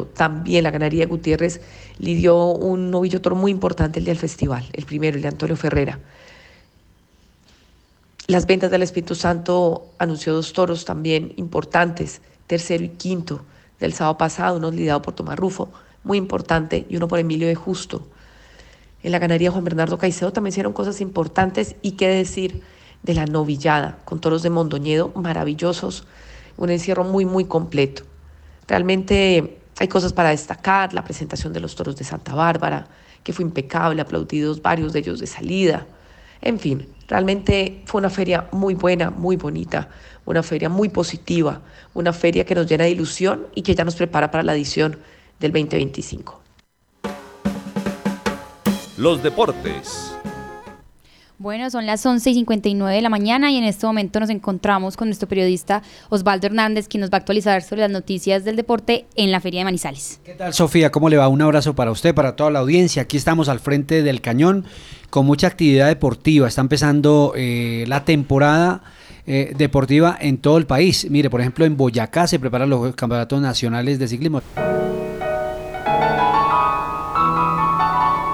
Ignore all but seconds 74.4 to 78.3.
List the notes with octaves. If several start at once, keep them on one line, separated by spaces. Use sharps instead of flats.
D#3 F#3 A3 D#5 F#5
D#5 F#5
F#5
D#3 A3 C#4 E5 G#5
F#5 A5
G#5 B5
A5 C#6
B5 D#6
E3 B3 C#6 E6
B5 D#6
A5 C#6
F#5 A5
B5
A5 C#6
C#6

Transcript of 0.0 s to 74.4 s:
También la ganaría Gutiérrez le dio un novillo toro muy importante el día del festival, el primero, el de Antonio Ferrera. Las ventas del Espíritu Santo anunció dos toros también importantes, tercero y quinto del sábado pasado, uno liderado por Tomás Rufo, muy importante, y uno por Emilio de Justo. En la ganadería Juan Bernardo Caicedo también hicieron cosas importantes y qué decir de la novillada, con toros de Mondoñedo maravillosos, un encierro muy, muy completo. Realmente hay cosas para destacar, la presentación de los toros de Santa Bárbara, que fue impecable, aplaudidos varios de ellos de salida. En fin, realmente fue una feria muy buena, muy bonita, una feria muy positiva, una feria que nos llena de ilusión y que ya nos prepara para la edición del 2025. Los deportes. Bueno, son las 11 y 59 de la mañana y en este momento nos encontramos con nuestro periodista Osvaldo Hernández, quien nos va a actualizar sobre las noticias del deporte en la Feria de Manizales. ¿Qué tal, Sofía? ¿Cómo le va? Un abrazo para usted, para toda la audiencia. Aquí estamos al frente del cañón con mucha actividad deportiva. Está empezando eh, la temporada eh, deportiva en todo el país. Mire, por ejemplo, en Boyacá se preparan los campeonatos nacionales de ciclismo.